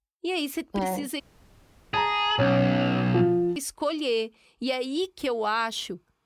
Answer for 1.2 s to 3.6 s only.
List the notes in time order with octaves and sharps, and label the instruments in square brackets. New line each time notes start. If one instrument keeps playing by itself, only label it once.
[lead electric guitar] G#4 [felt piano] A5 A#5
[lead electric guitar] B1 [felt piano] C#4
[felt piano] F3